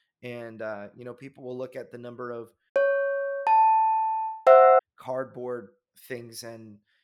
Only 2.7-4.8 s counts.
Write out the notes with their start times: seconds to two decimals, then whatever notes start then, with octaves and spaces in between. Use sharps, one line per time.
2.76 C#5
3.47 A5
4.47 C5 E5 F#5 E6